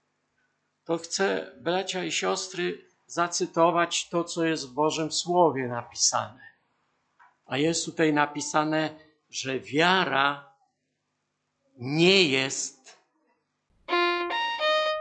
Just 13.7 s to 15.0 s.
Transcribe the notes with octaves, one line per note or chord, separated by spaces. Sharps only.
F4
A#5
D#5